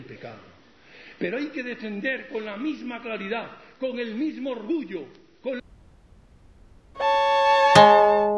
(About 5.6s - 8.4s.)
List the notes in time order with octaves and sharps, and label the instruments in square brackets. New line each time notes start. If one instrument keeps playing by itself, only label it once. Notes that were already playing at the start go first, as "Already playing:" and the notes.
[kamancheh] C#5 A5
[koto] G#3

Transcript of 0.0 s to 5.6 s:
pecado. Pero hay que defender con la misma claridad, con el mismo orgullo, con